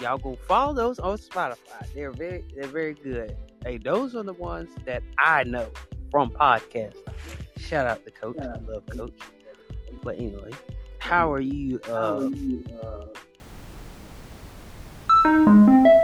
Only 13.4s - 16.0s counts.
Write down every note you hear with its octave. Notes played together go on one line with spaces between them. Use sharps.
E6
D#4
G#3
C4
E5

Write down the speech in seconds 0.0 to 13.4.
Y'all go follow those on Spotify. They're very, they're very good. Hey, those are the ones that I know from podcasts. Shout out to Coach. I love Coach. But anyway, how are you? Uh,